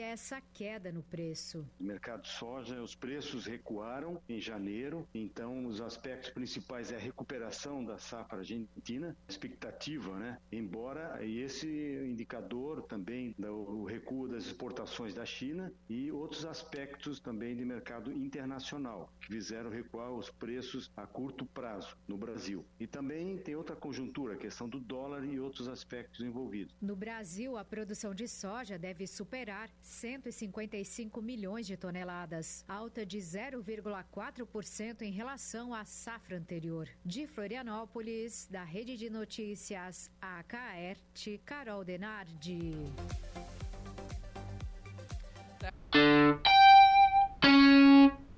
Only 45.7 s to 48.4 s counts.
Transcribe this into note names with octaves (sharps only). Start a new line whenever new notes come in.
D3
G5
C#4